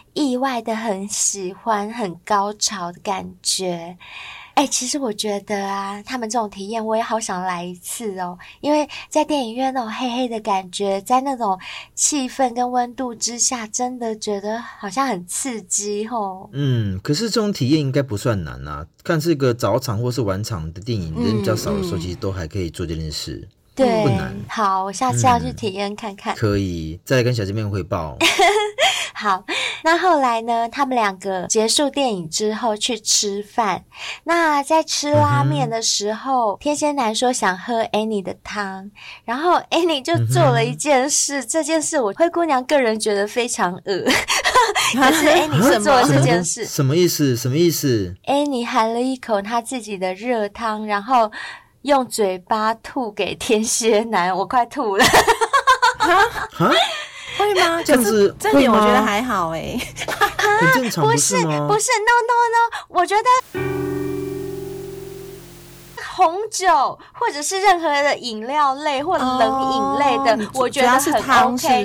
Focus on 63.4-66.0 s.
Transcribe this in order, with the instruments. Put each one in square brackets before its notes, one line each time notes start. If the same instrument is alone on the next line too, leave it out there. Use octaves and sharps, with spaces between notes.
[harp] F1 D4 [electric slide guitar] F#4 G4